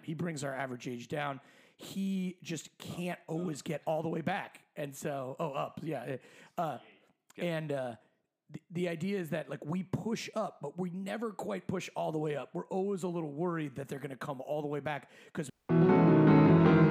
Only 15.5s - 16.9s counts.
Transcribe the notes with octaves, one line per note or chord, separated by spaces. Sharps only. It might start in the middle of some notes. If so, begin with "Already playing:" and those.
B2 E3
F#3
G#3 C#4 F#4 A4
E3
B2 D#3
G#3 C#4 F#4 A4
F#2 E3
D#3 G#3